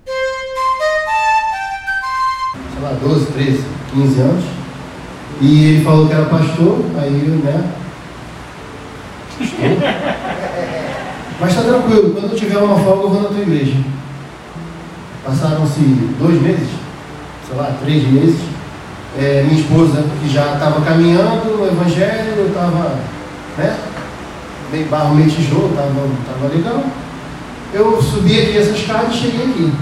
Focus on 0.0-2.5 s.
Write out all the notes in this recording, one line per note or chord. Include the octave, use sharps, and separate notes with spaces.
C5
C6
D#5
A5
G5
G6
C6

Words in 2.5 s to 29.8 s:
sei lá, 12, 13, 15 anos. E ele falou que era pastor, aí eu, né? Mas está tranquilo, quando eu tiver uma folga eu vou na tua igreja. Passaram-se dois meses, sei lá, três meses. É, minha esposa, que já estava caminhando no Evangelho, eu estava, né? Meio barro, meio tijolo, estava tava legal. Eu subi aqui essa escada e cheguei aqui.